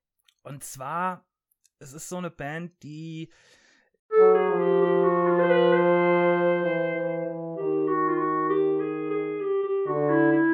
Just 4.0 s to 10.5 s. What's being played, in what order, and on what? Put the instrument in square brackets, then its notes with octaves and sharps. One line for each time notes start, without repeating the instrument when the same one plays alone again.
[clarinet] A4
[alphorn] F#3
[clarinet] G#4
[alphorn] F3
[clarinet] G4
G4
F#4
F4
C5
B4
C5
[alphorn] E3
E3
E3
[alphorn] D#3 [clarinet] G4
[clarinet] F#4
F4
F#4
G4
G#4
G#4
G4
G4
[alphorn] D3 [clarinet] F#4
[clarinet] E4
E4